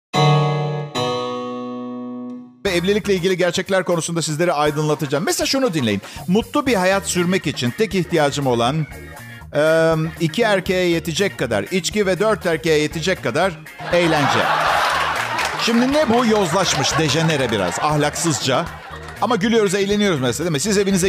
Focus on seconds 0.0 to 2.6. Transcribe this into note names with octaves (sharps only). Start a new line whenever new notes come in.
F#2 D3 F#3 D#4 B5 D#6
B2 D#4 B5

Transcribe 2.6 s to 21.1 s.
ve evlilikle ilgili gerçekler konusunda sizleri aydınlatacağım. Mesela şunu dinleyin. Mutlu bir hayat sürmek için tek ihtiyacım olan e, iki erkeğe yetecek kadar, içki ve dört erkeğe yetecek kadar eğlence. Şimdi ne bu? Yozlaşmış, dejenere biraz, ahlaksızca. Ama gülüyoruz, eğleniyoruz mesela değil mi? Siz evinize